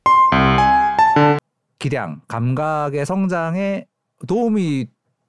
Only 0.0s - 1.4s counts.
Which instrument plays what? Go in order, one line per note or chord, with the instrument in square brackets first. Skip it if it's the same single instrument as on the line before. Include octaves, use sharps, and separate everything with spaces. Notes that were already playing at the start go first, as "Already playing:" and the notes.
[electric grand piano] C6
C2
G#5
A5
D3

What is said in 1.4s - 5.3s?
기량, 감각의 성장에 도움이